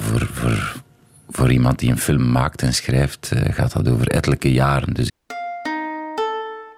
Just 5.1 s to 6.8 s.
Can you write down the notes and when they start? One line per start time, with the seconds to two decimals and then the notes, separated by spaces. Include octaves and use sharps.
5.30 F5
5.65 D#4
6.18 A4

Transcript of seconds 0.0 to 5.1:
voor, voor, voor iemand die een film maakt en schrijft, gaat dat over ettelijke jaren. Dus